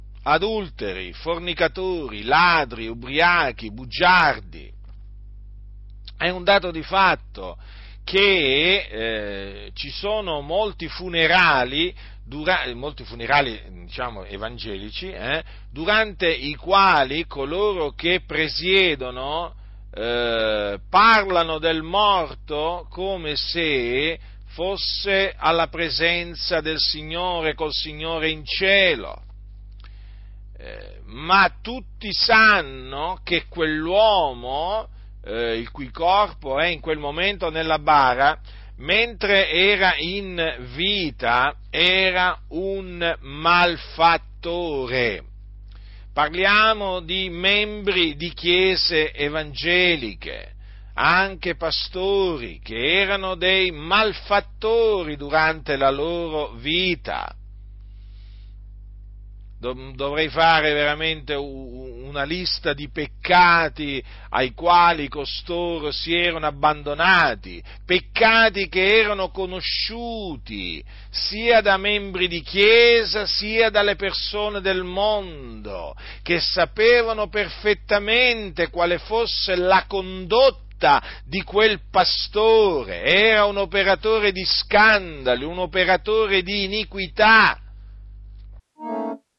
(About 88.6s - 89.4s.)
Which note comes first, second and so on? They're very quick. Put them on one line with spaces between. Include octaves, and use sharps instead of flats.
D#4 A#3 A3 C#4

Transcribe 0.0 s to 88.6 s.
adulteri, fornicatori, ladri, ubriachi, bugiardi, è un dato di fatto che eh, ci sono molti funerali, dura, molti funerali diciamo, evangelici, eh, durante i quali coloro che presiedono eh, parlano del morto come se fosse alla presenza del Signore, col Signore in cielo. Eh, ma tutti sanno che quell'uomo eh, il cui corpo è in quel momento nella bara, mentre era in vita era un malfattore. Parliamo di membri di chiese evangeliche, anche pastori, che erano dei malfattori durante la loro vita. Dovrei fare veramente un una lista di peccati ai quali costoro si erano abbandonati, peccati che erano conosciuti sia da membri di chiesa sia dalle persone del mondo, che sapevano perfettamente quale fosse la condotta di quel pastore, era un operatore di scandali, un operatore di iniquità,